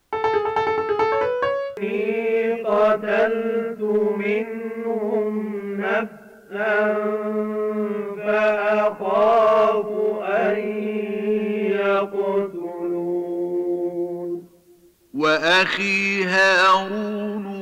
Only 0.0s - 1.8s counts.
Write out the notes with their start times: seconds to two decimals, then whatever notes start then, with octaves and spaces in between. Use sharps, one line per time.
0.13 A4
0.24 A4
0.34 G#4
0.45 A4
0.56 A4
0.67 A4
0.78 A4
0.89 G#4
0.99 A4
1.12 C#5
1.21 B4
1.42 C#5